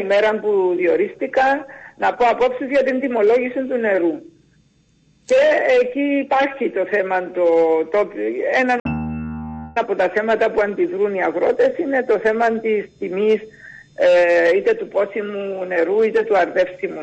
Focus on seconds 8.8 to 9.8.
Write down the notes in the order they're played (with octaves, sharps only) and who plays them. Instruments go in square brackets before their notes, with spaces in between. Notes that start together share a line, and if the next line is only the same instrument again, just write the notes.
[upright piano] D#2 E7